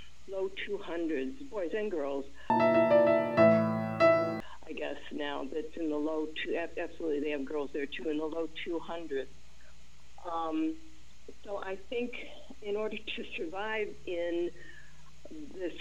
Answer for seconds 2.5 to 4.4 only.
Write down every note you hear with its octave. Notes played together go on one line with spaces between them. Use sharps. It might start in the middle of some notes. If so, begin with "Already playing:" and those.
Already playing: A#2 A5 A#5
E5
E5
D5
E5
A2 E3 E5
E5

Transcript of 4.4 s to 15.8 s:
I guess now, that's in the low two, absolutely they have girls there too, in the low 200s. Um, so I think in order to survive in this